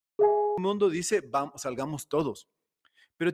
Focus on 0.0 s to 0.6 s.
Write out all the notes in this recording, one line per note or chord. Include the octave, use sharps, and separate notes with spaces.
G#4 E5 G#5